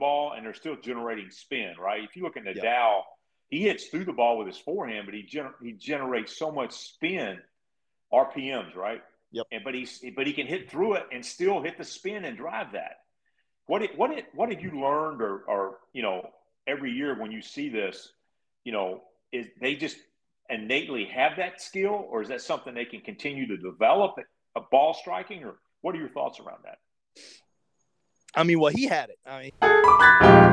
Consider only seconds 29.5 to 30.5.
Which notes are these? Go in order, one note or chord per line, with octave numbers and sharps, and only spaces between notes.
G#4 A4 F#5
B5 D6
B5 F#6 G#6 A6 B6
D#1 F2 G#3 F4 G4 G6